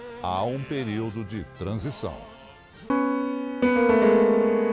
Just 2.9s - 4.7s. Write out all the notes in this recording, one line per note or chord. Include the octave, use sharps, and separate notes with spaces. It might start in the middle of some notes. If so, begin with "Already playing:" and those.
Already playing: B3 C#4
B3
A#3
A3
G#3 A#3